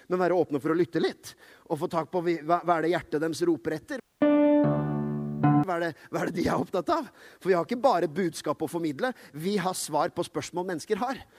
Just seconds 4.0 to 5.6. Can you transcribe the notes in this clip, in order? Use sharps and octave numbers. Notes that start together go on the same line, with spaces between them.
D4
D2
D3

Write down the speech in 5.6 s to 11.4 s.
Hva er, det, hva er det de er opptatt av? For vi har ikke bare budskap å formidle. Vi har svar på spørsmål mennesker har.